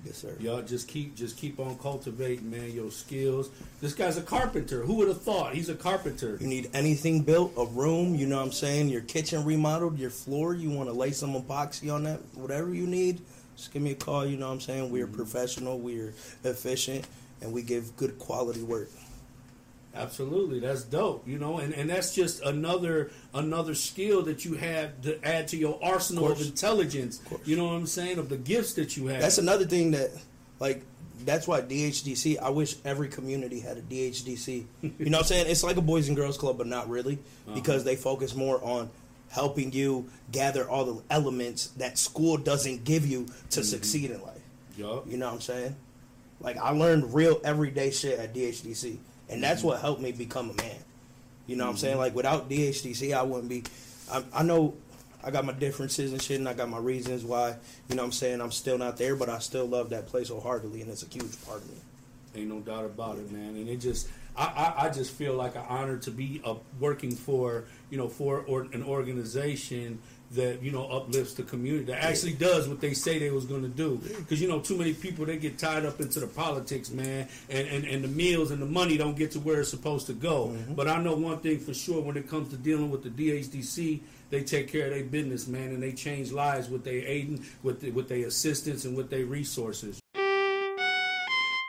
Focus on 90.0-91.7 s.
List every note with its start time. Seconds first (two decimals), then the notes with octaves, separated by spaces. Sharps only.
90.16 G4
90.79 F#5
91.29 C6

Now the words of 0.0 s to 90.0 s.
Yes, sir. Y'all just keep just keep on cultivating, man, your skills. This guy's a carpenter. Who would have thought? He's a carpenter. You need anything built, a room, you know what I'm saying? Your kitchen remodeled, your floor, you want to lay some epoxy on that, whatever you need, just give me a call, you know what I'm saying? We're professional, we're efficient, and we give good quality work. Absolutely, that's dope. You know, and, and that's just another another skill that you have to add to your arsenal of, course. intelligence. course. You know what I'm saying? Of the gifts that you have. That's another thing that, like, that's why DHDC, I wish every community had a DHDC. you know what I'm saying? It's like a Boys and Girls Club, but not really, uh-huh. because they focus more on helping you gather all the elements that school doesn't give you to mm-hmm. succeed in life. Yup. You know what I'm saying? Like I learned real everyday shit at DHDC, and that's mm-hmm. what helped me become a man. You know what I'm mm-hmm. saying? Like without DHDC, I wouldn't be. I, I know I got my differences and shit, and I got my reasons why. You know what I'm saying? I'm still not there, but I still love that place wholeheartedly, and it's a huge part of me. Ain't no doubt about it, man. And it just, I, I, I just feel like an honor to be uh, working for, you know, for or, an organization that you know uplifts the community that actually does what they say they was going to do. Because you know, too many people they get tied up into the politics, man, and, and and the meals and the money don't get to where it's supposed to go. But I know one thing for sure: when it comes to dealing with the DHDC, they take care of their business, man, and they change lives with their aiding, with the, with their assistance, and with their resources.